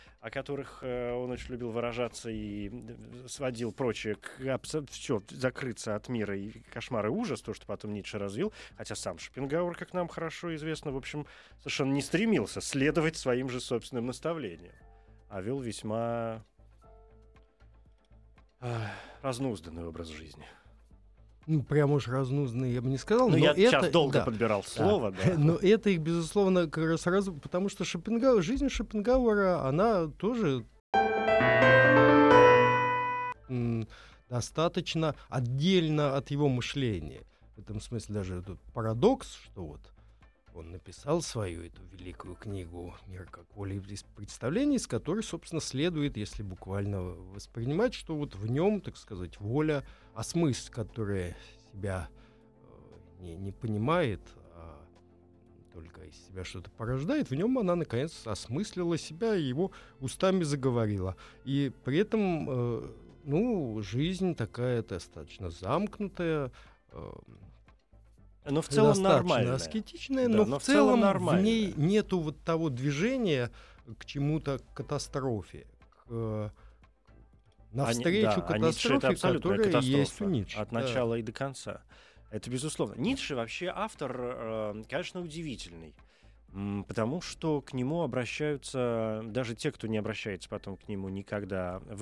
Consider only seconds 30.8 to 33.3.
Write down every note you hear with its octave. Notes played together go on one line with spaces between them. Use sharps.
A3 G5
A3
E5
B2
B2 C5
D4
A4
D4
B2 B4